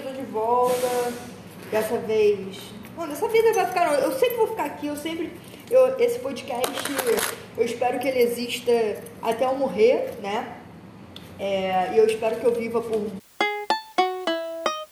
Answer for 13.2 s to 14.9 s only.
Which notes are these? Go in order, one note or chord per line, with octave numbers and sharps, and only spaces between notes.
G#4
A5
F#4
E4
D#5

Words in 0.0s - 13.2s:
tô de volta. Dessa vez. Mano, essa vida vai ficar. Eu sempre vou ficar aqui. Eu sempre. Eu, esse podcast. Eu espero que ele exista até eu morrer, né? É, e eu espero que eu viva por